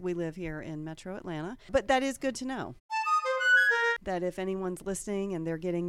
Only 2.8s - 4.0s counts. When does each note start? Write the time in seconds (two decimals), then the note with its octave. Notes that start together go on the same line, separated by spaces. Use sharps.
2.91 A5
3.05 D#6
3.25 C5
3.39 F#6
3.56 G#6
3.70 A#4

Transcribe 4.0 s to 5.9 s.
that if anyone's listening and they're getting